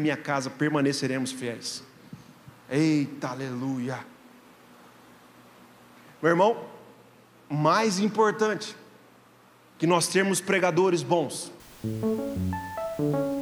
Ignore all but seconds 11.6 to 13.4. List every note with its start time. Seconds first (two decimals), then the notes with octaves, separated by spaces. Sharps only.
11.84 A2
12.03 A3
12.18 C#4
12.36 F#2
12.53 A5
12.77 E5
12.99 D3
13.13 C#4